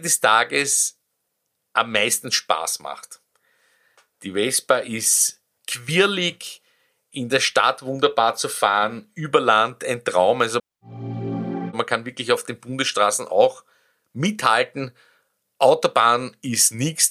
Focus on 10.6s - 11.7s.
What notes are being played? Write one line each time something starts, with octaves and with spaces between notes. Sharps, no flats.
A#2 F3 A3 C#4 G4 G5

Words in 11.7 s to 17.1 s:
man kann wirklich auf den Bundesstraßen auch mithalten. Autobahn ist nichts,